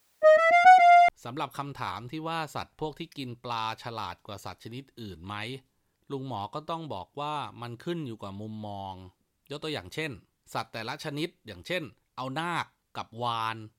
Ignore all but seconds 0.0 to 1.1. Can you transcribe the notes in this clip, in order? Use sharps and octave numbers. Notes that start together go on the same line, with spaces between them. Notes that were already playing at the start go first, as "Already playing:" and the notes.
D#5
E5
F5
F#5
F5